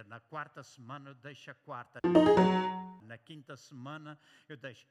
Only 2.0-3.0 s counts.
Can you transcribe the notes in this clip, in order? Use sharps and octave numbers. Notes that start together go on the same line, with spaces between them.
F3
D#4
G#4
F#3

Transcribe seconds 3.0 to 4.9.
Na quinta semana eu deixo.